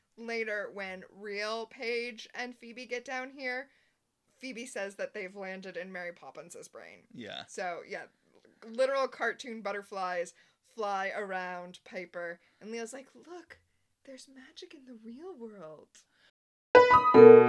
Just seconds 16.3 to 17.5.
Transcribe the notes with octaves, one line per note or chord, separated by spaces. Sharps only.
B4
B5 D#6
B2 A4 A#4